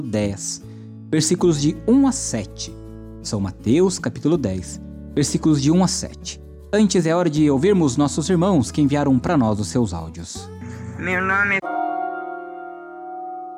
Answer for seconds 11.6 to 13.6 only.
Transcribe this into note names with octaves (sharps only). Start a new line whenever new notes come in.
F3 D#4 F#4 F5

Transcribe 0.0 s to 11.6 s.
10, versículos de 1 a 7. São Mateus, capítulo 10, versículos de 1 a 7. Antes é hora de ouvirmos nossos irmãos que enviaram para nós os seus áudios. Meu nome é